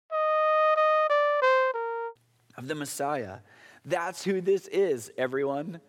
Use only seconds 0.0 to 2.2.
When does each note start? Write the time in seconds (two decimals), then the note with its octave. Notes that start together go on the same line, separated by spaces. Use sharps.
0.12 D#5
0.76 D#5
1.09 D5
1.41 C5
1.74 A#4